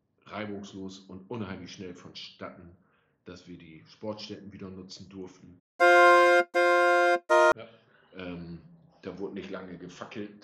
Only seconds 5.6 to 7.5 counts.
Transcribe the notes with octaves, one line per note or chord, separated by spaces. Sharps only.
F4 C5 F5
F4 C5 F5
F4 A#4 D#5